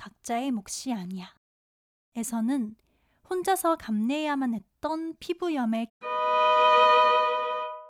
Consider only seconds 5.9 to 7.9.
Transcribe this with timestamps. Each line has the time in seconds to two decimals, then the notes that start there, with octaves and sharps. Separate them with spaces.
6.07 B4 D#5